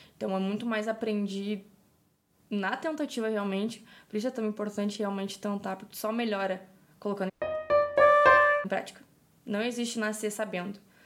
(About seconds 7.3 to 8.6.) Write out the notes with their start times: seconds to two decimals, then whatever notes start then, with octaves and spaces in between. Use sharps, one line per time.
7.42 D#5
7.70 D5
7.97 C#5 D5
8.26 C5